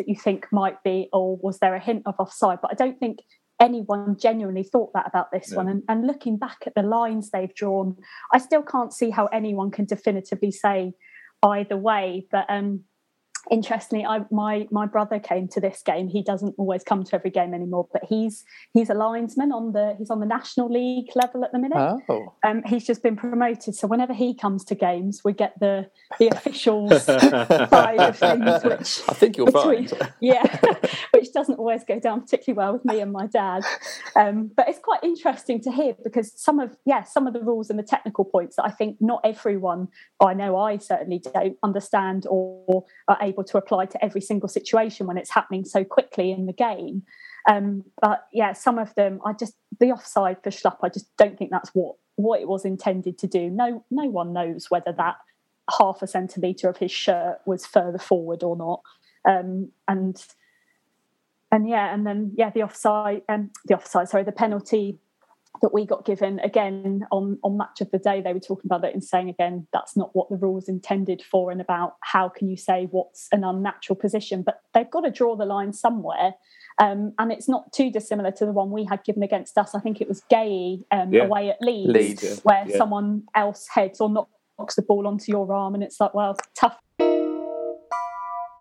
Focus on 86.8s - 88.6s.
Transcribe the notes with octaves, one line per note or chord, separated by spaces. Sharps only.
D#4 F4 A#4 D#5 E5
F5 B5 D6